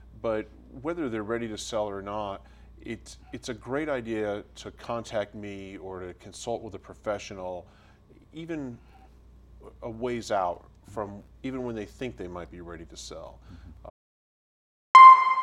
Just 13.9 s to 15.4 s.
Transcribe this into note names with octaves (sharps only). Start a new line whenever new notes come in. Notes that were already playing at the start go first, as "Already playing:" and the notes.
C6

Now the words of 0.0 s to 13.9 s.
But whether they're ready to sell or not, it's, it's a great idea to contact me or to consult with a professional, even a ways out from even when they think they might be ready to sell. Mm-hmm.